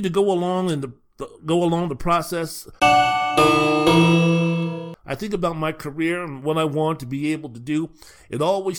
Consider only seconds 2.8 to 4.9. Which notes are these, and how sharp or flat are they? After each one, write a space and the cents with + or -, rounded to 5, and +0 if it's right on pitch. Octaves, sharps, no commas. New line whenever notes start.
D4 +0 F#5 +0
D#3 -40 E4 +0 D#5 -45
E3 +30 E4 +0 A#4 +20